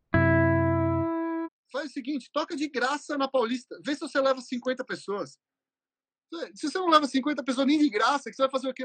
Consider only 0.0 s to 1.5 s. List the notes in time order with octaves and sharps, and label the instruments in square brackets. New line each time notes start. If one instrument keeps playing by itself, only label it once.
[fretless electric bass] F#2 C3 [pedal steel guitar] E4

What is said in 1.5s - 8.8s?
Faz o seguinte, toca de graça na Paulista, vê se você leva 50 pessoas. Se você não leva 50 pessoas nem de graça, que você vai fazer o que